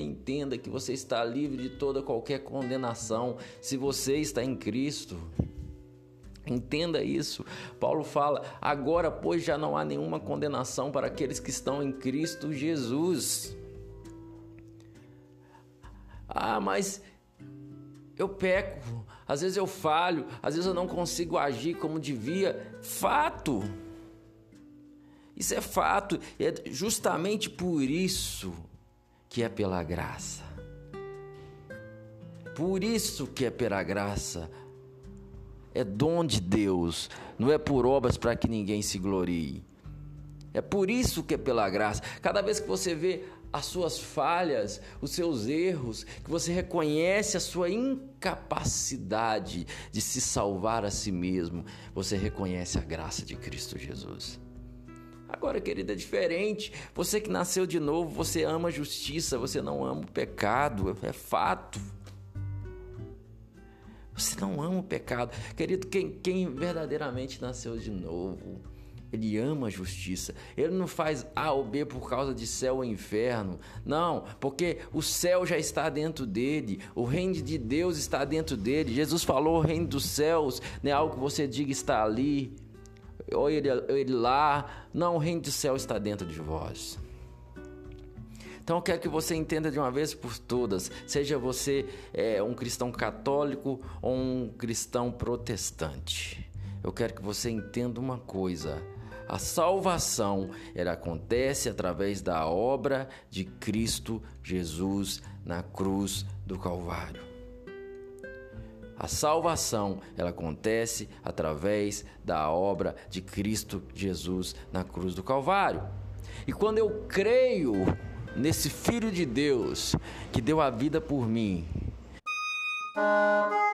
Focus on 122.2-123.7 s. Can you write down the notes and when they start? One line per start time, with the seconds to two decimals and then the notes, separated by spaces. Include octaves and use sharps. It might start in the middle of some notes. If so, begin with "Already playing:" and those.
122.27 D#6
122.96 G#3 D4
123.51 G#4